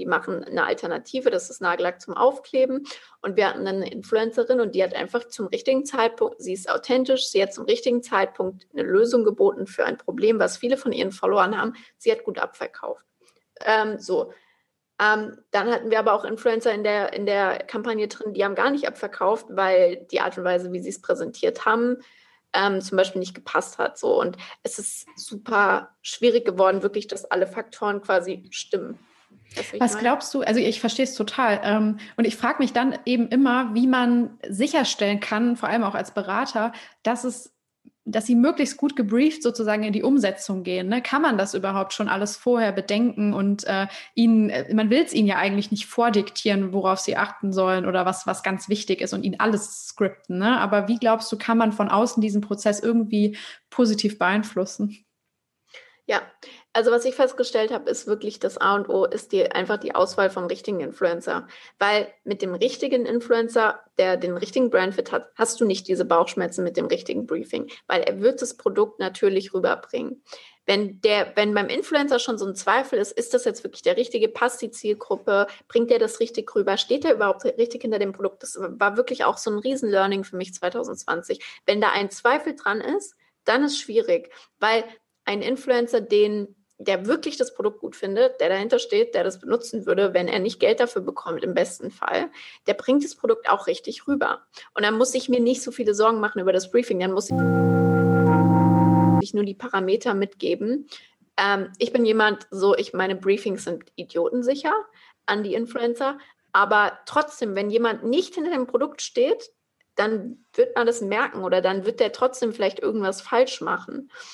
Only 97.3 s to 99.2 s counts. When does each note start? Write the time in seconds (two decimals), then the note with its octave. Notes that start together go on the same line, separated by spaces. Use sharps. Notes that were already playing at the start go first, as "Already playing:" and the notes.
Already playing: A2 F3 C4
97.39 A#4
98.27 D#4